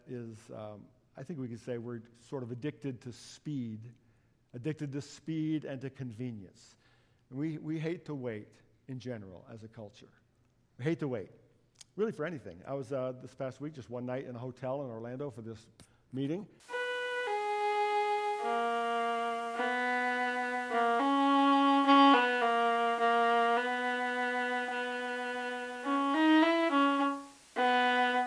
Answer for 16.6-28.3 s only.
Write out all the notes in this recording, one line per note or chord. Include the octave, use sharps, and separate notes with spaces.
B4
G#4
A#3
B3
A#3
C#4
C#4
B3
A#3
A#3
B3
B3
C#4
D#4
E4
C#4
B3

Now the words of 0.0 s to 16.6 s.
is, um, I think we could say, we're sort of addicted to speed, addicted to speed and to convenience. And We, we hate to wait in general as a culture. We hate to wait, really for anything. I was uh, this past week just one night in a hotel in Orlando for this meeting.